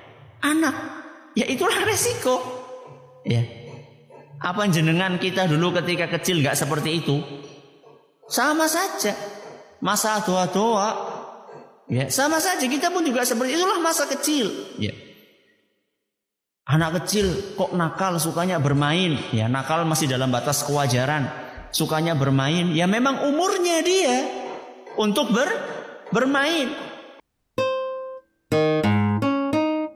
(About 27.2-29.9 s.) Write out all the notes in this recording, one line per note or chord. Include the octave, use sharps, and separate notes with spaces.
C5
D#3
G#2
C#4
D#4